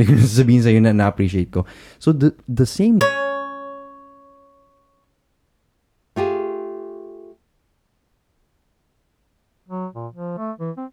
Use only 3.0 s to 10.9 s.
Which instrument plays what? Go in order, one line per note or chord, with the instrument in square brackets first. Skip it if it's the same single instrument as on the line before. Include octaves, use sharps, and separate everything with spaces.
[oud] C#4 [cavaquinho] C#5
[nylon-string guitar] A3 F4 G4 G#4
[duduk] F#3
A#2
F3
A3
E3
C4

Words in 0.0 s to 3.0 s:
ko na sasabihin sa'yo na na-appreciate ko. So, the, the same